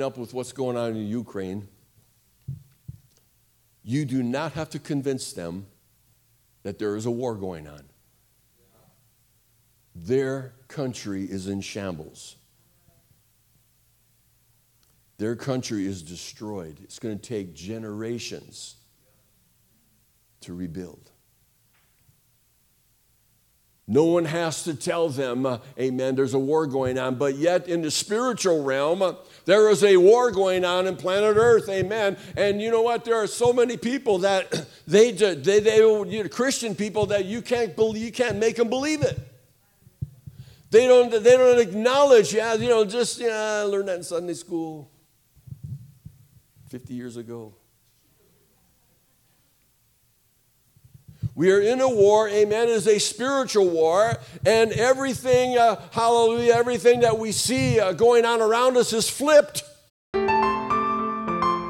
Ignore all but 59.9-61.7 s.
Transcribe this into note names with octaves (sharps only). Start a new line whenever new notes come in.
A3 G4
A5
C3 C6
A3 D6
A3
F3 D6
C6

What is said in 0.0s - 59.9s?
up with what's going on in Ukraine, you do not have to convince them that there is a war going on. Their country is in shambles. Their country is destroyed. It's going to take generations to rebuild. No one has to tell them, uh, amen, there's a war going on. But yet, in the spiritual realm, uh, there is a war going on in planet Earth, amen. And you know what? There are so many people that they, they, they you know, Christian people that you can't, believe, you can't make them believe it. They don't, they don't acknowledge, yeah, you know, just, yeah, I learned that in Sunday school. 50 years ago. We are in a war, amen, it is a spiritual war, and everything, uh, hallelujah, everything that we see uh, going on around us is flipped.